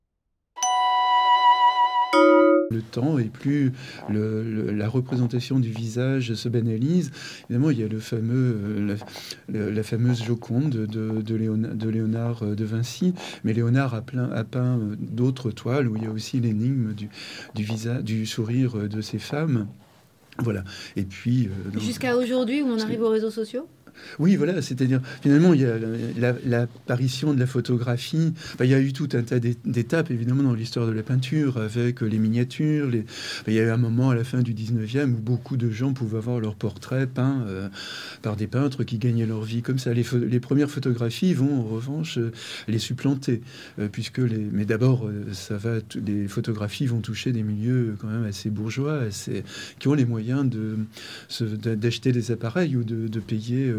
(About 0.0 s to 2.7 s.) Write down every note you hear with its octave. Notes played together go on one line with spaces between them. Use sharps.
F#5 B5
D#4 F4 C#5